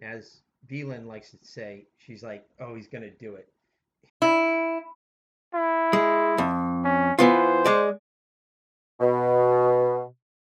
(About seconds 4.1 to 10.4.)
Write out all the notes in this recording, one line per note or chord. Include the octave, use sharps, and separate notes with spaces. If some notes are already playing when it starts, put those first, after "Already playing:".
E4
E4
G#3
F2
C#4
E3 B3 F4 C5
G#3 D5
B2